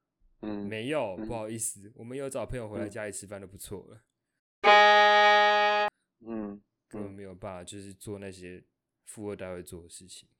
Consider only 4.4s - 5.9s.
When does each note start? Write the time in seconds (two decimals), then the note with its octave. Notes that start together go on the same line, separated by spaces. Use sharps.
4.65 G#3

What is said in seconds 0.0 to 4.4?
嗯没有，嗯不好意思，我们有找朋友回来嗯家里吃饭都不错了，